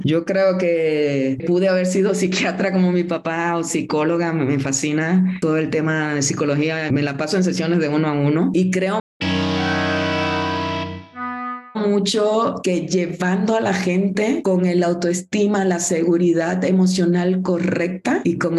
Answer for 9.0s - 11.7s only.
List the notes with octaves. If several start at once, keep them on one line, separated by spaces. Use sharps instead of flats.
F#2 D#3 C#4 E4
D#5 F#5 G5
B3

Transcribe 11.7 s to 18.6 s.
mucho que llevando a la gente con el autoestima, la seguridad emocional correcta y con